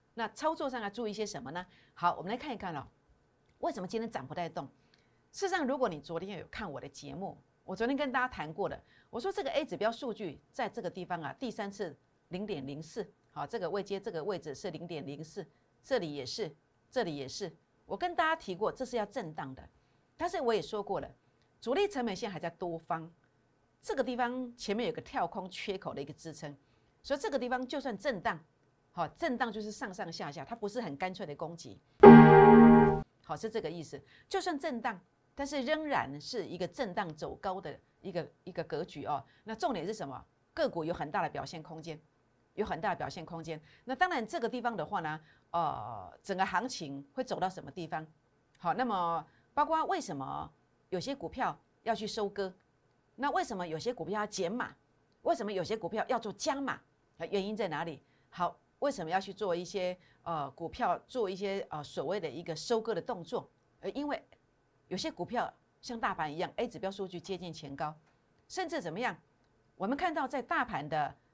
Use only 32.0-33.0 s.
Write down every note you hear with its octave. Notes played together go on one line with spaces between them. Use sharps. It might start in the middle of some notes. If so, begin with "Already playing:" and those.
D#3 A#3 G4 G#4